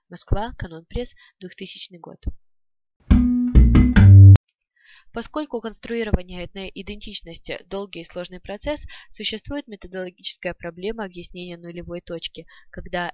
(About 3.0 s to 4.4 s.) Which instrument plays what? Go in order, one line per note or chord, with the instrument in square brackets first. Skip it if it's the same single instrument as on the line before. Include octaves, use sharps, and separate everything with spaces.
[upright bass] B3
A#1
B3
G2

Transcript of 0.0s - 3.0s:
Москва. Канон пресс. 2000 год.